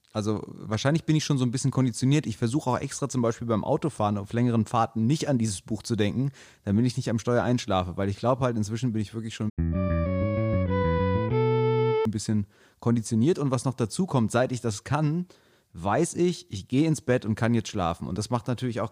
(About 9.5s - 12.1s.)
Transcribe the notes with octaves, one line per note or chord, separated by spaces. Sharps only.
E2
F#2 D5
E2
F#2 C#5
G#2
A2
F#2
F#2 B4
E2
F#2
A2
B2 A4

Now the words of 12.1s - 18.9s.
ein bisschen konditioniert und was noch dazu kommt, seit ich das kann, weiß ich, ich gehe ins Bett und kann jetzt schlafen und das macht natürlich auch